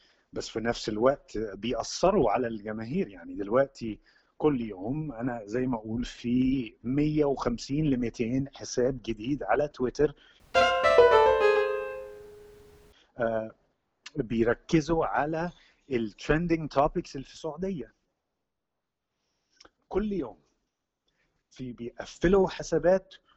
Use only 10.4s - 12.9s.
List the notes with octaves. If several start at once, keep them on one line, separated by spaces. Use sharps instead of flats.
C5 F5
D5 E5
B4
A4 D5
C5
G#4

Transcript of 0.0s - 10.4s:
بس في نفس الوقت بيأثروا على الجماهير. يعني دلوقتي كل يوم أنا زي ما أقول في 150 ل 200 حساب جديد على تويتر